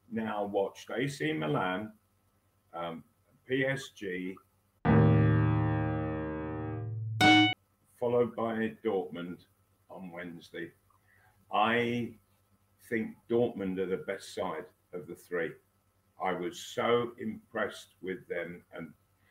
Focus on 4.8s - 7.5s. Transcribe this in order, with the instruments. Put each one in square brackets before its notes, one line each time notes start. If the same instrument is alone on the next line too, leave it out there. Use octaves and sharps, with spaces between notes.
[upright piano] D#2 [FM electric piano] A2 C3
[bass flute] D#4 [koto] F#5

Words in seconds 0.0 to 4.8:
now watched AC Milan, um, PSG,